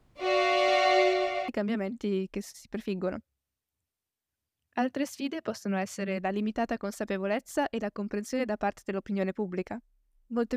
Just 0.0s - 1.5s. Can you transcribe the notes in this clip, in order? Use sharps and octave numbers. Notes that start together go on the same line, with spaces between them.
F#4 D5 F5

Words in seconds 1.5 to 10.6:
i cambiamenti che si prefiggono. Altre sfide possono essere la limitata consapevolezza e la comprensione da parte dell'opinione pubblica. Molte